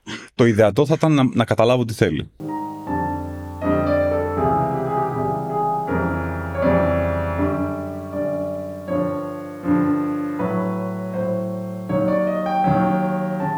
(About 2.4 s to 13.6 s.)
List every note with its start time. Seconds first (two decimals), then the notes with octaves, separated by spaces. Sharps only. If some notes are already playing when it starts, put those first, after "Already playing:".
Already playing: G#2 D#3 G3
2.49 A#5
2.86 F2 D3 G3 A5
3.62 F2 D3 G3 D#5
3.87 D5
4.11 A4
4.37 C#2 C3 E3 G3 G#4
4.74 G4
4.87 G#4
4.97 G4
5.12 C#2 C3 E3 G3 G#4
5.50 G#4
5.87 F2 C#3 E3 G3 A#4
6.55 C#5
6.62 F2 C#3 E3 G3 D5
7.37 F#2 D3 G3
8.13 F#2 D3 G3 D5
8.88 G2 D3 F3 C#5
9.63 G2 D3 F3
10.39 A2 F#3 B4
11.14 A2 F#3 C5
11.89 D#2 D#3 F#3 C#5
12.08 D5
12.27 D#5
12.46 G5
12.64 D#2 D#3 F#3
13.40 C#3 A5